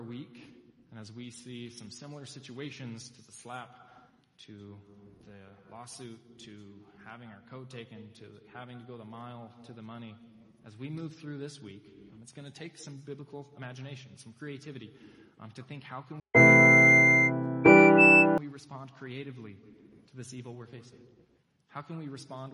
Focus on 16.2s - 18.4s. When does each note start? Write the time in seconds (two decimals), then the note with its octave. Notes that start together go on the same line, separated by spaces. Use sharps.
16.35 C3 E3 A3 E4 B4 C7
17.65 E3 G3 D4 G4 B4 D7
17.98 E7